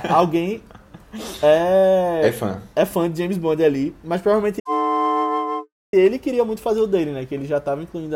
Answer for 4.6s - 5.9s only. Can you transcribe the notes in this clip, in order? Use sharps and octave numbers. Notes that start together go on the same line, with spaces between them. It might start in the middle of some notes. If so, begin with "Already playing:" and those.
D#4 A4 F#5 C6